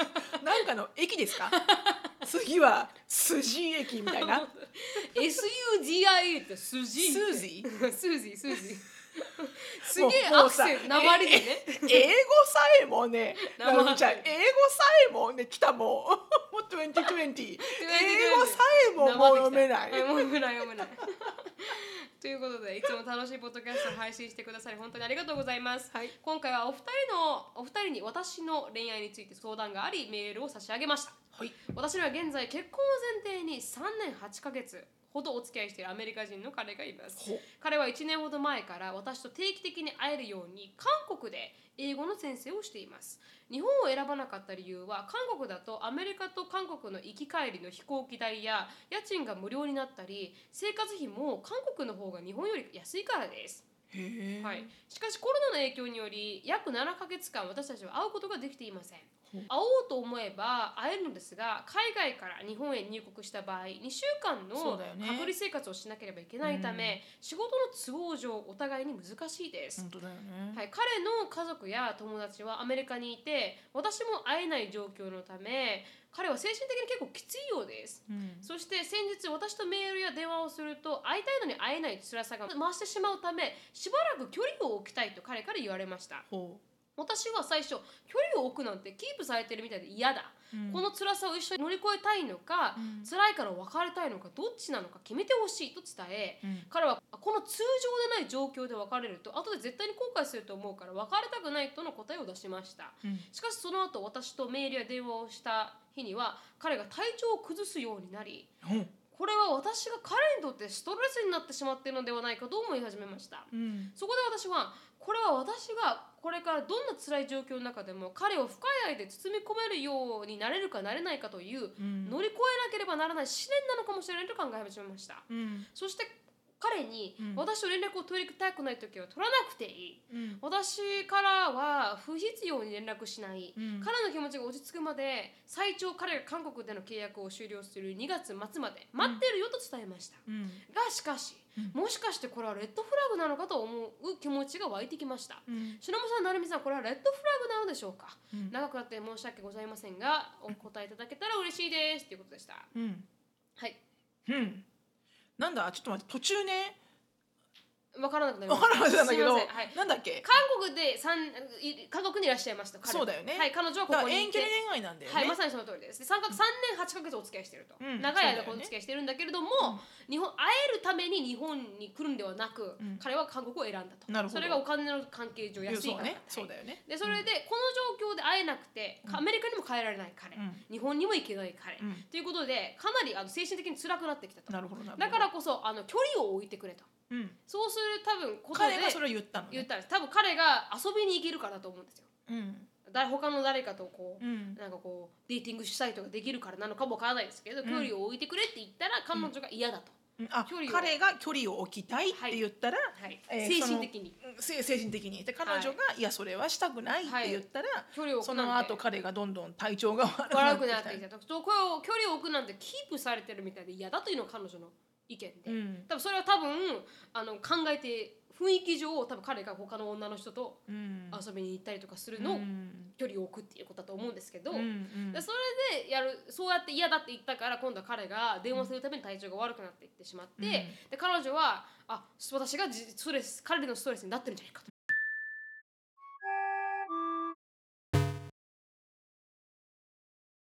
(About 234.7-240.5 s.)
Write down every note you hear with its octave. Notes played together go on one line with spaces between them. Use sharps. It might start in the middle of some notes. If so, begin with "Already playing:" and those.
A6
C#6
G4 G5 A5 G#6
E4 C#6 D6
G2 C#3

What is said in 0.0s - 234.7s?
なんかの駅ですか？次は筋駅みたいな。SUGI ってスジー スージー？スージースージーすげえアクセント鉛でね英語さえもね、 生なるみちゃん英語さえもね来たもう。もう2020。英語さえももう読めない。もう読めない読めないということでいつも楽しいポッドキャストを配信してくださり本当にありがとうございます、はい今回はお二人のお二人に私の恋愛について相談がありメールを差し上げましたはい。私には現在結婚を前提に3年8ヶ月ほどお付き合いしているアメリカ人の彼がいます。彼は1年ほど前から私と定期的に会えるように韓国で英語の先生をしています。日本を選ばなかった理由は韓国だとアメリカと韓国の行き帰りの飛行機代や家賃が無料になったり生活費も韓国の方が日本より安いからです。はい、しかしコロナの影響により約7ヶ月間私たちは会うことができていません 会おうと思えば会えるのですが海外から日本へ入国した場合2週間の隔離生活をしなければいけないため、仕事の都合上お互いに難しいです、本当だよね。はい、彼の家族や友達はアメリカにいて私も会えない状況のため彼は精神的に結構きついようです。うん。そして先日私とメールや電話をすると会いたいのに会えない辛さが増してしまうためしばらく距離を置きたいと彼から言われました。ほ私は最初距離を置くなんてキープされてるみたいで嫌だ、う。うんこの辛さを一緒に乗り越えたいのか、うん辛いから別れたいのかどっちなのか決めてほしいと伝え、うん彼はこの通常でない状況で別れると後で絶対に後悔すると思うから別れたくないとの答えを出しましたうんしかしその後私とメールや電話をした日には彼が体調を崩すようになり。これは私が彼にとってストレスになってしまっているのではないかと思い始めましたうん。そこで私はこれは私がこれからどんな辛い状況の中でも彼を深い愛で包み込めるようになれるかなれないかといううん乗り越えなければならない試練なのかもしれないと考え始めましたうん。そして彼にうん私と連絡を取りたくない時は取らなくていいうん。私からは不必要に連絡しない、うん彼の気持ちが落ち着くまで最長彼が韓国での契約を終了する2月末まで待ってるよと伝えました、うん。がしかし、もしかしてこれはレッドフラグなのかと思う気持ちが湧いてきましたうん。しのぶさん、なるみさん、これはレッドフラグなのでしょうか、うん長くなって申し訳ございませんが、お答えいただけたら嬉しいですということでした。うん。はい。うん。なんだちょっと待って途中ねわからなくなりまわした。からなかったんだけど、すいません。はい。なんだっけ？韓国で三い韓国にいらっしゃいました。彼。そうだよね。はい、彼女はこだかこにい遠距離。恋愛なんだよね、はい、まさにその通りです。で三か三年八ヶ月お付き合いしていると、うん長い間そうだよねお付き合いしているんだけれども、日本会えるために日本に来るんではなく、うん。彼は韓国を選んだと。なるほど。それがお金の関係上安いから。だそうね。そうだよね。でそれでこの状況で会えなくて、アメリカにも帰られない彼、うん。日本にも行けない彼、うん。ということでかなりあの精神的に辛くなってきたと。なるほどなるほど。だからこそあの距離を置いてくれとうん、そうする多分ことで彼がそれを言ったの、ね、言ったんです。多分彼が遊びに行けるからだと思うんですよ。うん。だ他の誰かとこう、うん。なんかこうデーティングしたいとかできるからなのかもわからないですけど、ん。距離を置いてくれって言ったら彼女が嫌だと、うん。あ距離を。彼が距離を置きたいって言ったら、はい。えー精神的に。精神的に。で彼女が、い、やそれはしたくないって言ったら、距離を置その後彼がどんどん体調が悪悪くくなっててきた。とそうこれを距離を置くなんてキープされてるみたいで嫌だというのが彼女の意見で、うん。多分それは多分あの考えて雰囲気上多分彼が他の女の人とうん。遊びに行ったりとかするうのをん。距離を置くっていうことだと思うんですけど、うんうん。でそれでやるそうやって嫌だって言ったから今度は彼が電話するために体調が悪くなっていってしまって、うん。で彼女はあ私がじストレス彼のストレスになってるんじゃないかと。